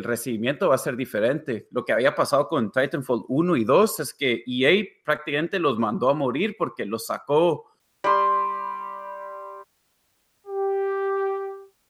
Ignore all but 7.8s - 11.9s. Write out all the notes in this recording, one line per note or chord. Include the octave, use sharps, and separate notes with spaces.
G3 C6
G4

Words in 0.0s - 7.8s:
recibimiento va a ser diferente. Lo que había pasado con Titanfall 1 y 2 es que EA prácticamente los mandó a morir porque los sacó